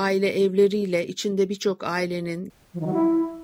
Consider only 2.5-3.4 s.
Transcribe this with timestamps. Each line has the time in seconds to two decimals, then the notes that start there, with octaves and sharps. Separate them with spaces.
2.74 F3
2.80 D#3
2.87 F#3
2.93 E4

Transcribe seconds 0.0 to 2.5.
aile evleriyle içinde birçok ailenin